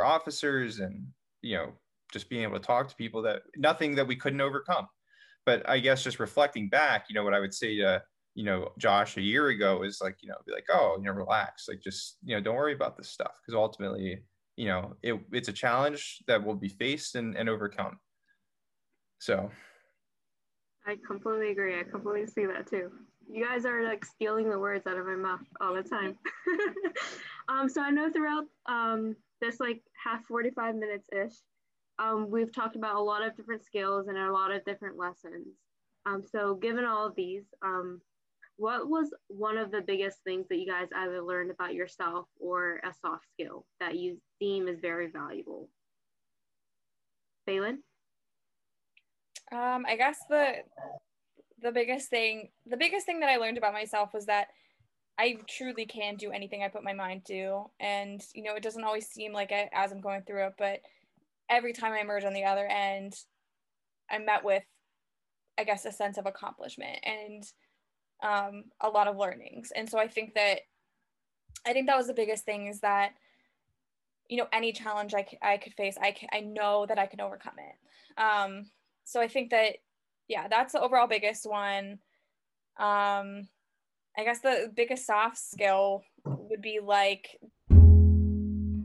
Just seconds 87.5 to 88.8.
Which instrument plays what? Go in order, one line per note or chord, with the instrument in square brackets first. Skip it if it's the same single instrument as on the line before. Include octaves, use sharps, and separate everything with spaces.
[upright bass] E2 G#3